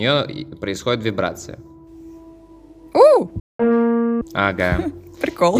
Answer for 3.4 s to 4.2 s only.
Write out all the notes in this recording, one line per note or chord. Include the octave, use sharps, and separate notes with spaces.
A#3